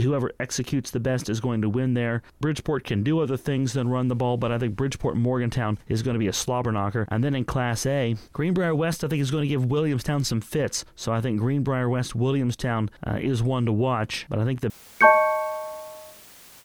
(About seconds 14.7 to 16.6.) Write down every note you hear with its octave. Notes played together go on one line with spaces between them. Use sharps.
D#5 A5 C#6 G6 C#7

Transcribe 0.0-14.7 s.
whoever executes the best is going to win there. Bridgeport can do other things than run the ball, but I think Bridgeport Morgantown is going to be a slobber knocker. And then in Class A, Greenbrier West, I think, is going to give Williamstown some fits. So I think Greenbrier West Williamstown uh, is one to watch, but I think the